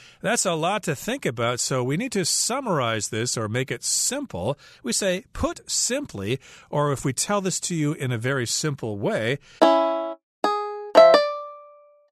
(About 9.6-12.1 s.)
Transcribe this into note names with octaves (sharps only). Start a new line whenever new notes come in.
C#4 E4
G#4
F3 E5
D5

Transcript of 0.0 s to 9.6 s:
That's a lot to think about. So we need to summarize this or make it simple. We say, put simply, or if we tell this to you in a very simple way,